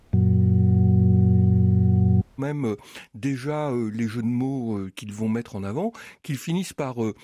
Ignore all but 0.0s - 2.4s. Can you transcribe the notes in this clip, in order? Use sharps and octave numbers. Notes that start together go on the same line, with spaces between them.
F#2 A#2 F#3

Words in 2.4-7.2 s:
même euh, déjà les jeux de mots qu'ils vont mettre en avant, qu'ils finissent par